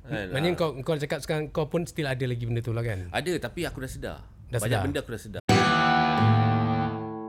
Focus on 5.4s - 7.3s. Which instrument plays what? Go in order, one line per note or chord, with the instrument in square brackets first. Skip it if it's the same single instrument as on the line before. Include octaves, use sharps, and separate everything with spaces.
[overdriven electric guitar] D#2 [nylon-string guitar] E3 [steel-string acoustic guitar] F#5
[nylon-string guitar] A2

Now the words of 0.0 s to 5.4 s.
Kan? Maknanya Ah. kau kau cakap sekarang kau pun still ada lagi benda tu lah kan? Ada tapi aku dah sedar. Dah Banyak sedar? benda aku dah sedar.